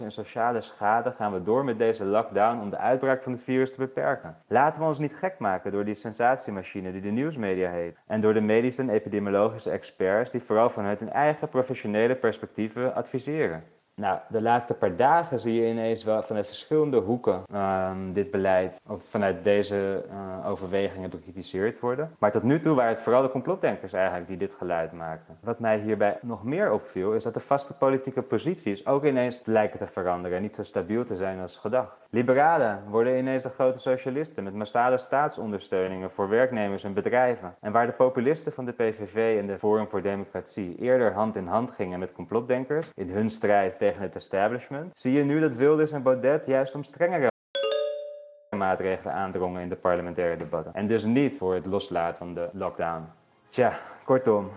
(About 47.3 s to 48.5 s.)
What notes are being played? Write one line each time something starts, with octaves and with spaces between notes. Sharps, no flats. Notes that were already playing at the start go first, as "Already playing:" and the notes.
C#5
A4
D5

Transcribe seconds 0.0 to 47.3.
en sociale schade gaan we door met deze lockdown om de uitbraak van het virus te beperken? Laten we ons niet gek maken door die sensatiemachine die de nieuwsmedia heet en door de medische en epidemiologische experts die vooral vanuit hun eigen professionele perspectieven adviseren. Nou, de laatste paar dagen zie je ineens wel vanuit verschillende hoeken ehm, dit beleid, of vanuit deze uh, overwegingen bekritiseerd worden. Maar tot nu toe waren het vooral de complotdenkers eigenlijk die dit geluid maakten. Wat mij hierbij nog meer opviel, is dat de vaste politieke posities ook ineens lijken te veranderen en niet zo stabiel te zijn als gedacht. Liberalen worden ineens de grote socialisten met massale staatsondersteuningen voor werknemers en bedrijven. En waar de populisten van de PVV en de Forum voor Democratie eerder hand in hand gingen met complotdenkers in hun strijd tegen het establishment, zie je nu dat Wilders en Baudet juist om strengere